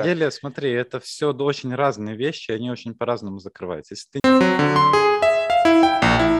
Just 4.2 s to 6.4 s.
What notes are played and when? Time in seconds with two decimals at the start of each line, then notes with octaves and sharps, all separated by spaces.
4.24 C4
4.41 F#3
4.59 D3
4.76 C6
4.93 G#4
5.22 E5
5.50 F5
5.65 E4
5.83 G5
6.02 A#1
6.19 E4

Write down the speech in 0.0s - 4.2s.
э, деле, смотри, это все очень разные вещи, они очень по-разному закрываются. Если ты